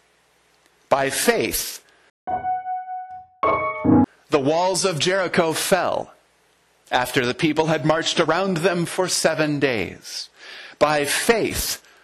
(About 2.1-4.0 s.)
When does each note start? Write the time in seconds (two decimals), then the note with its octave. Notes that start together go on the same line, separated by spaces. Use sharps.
2.27 F#5
3.43 A4 D#5 C#6
3.84 E2 G2 D#3 C#4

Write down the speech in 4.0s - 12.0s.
the walls of Jericho fell after the people had marched around them for seven days. By faith,